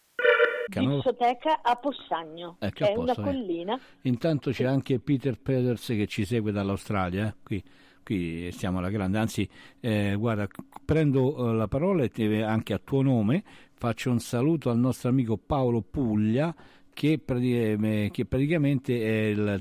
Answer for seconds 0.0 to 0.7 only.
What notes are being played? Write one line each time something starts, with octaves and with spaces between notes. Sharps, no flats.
A#4 B4 D5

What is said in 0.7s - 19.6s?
Canova? Discoteca a Possagno, Ecco, è a posto, una eh. collina. Intanto c'è anche Peter Peters che ci segue dall'Australia, eh. qui, qui stiamo alla grande, anzi eh, guarda, prendo eh, la parola e anche a tuo nome faccio un saluto al nostro amico Paolo Puglia che, eh, che praticamente è il